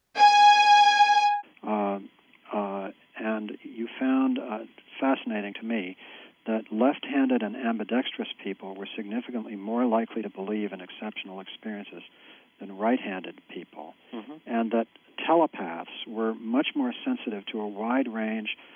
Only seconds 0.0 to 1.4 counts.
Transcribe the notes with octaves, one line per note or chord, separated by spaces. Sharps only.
G#5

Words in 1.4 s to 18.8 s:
Uh, uh, and you found, uh, fascinating to me, that left handed and ambidextrous people were significantly more likely to believe in exceptional experiences than right handed people Mm-hmm. and that telepaths were much more sensitive to a wide range